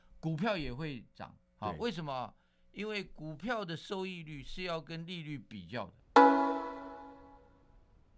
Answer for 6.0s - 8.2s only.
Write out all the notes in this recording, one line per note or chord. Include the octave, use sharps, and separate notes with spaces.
C#4 E4 B4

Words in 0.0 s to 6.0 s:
股票也会涨。好，为什么？因为股票的收益率是要跟利率比较的。